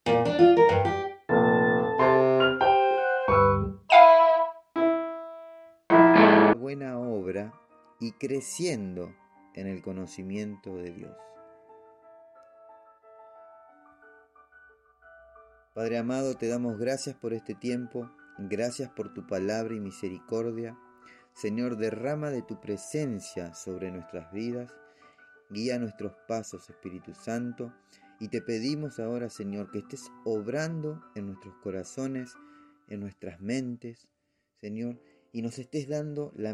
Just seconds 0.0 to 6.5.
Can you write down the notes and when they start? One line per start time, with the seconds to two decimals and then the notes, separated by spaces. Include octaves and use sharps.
0.06 A#2
0.25 D4
0.39 F4
0.57 A#4
0.69 G2
0.85 G4
1.29 F1 A#2 A4 A5
1.99 C3 C6
2.40 F6 F7
2.61 G4 C5 G5
2.98 F#5
3.28 D2 G2 G3 B4 C#6 E6
3.90 E4 F5 D#7
4.76 E4
5.90 A#1 E4
6.15 G#2 A4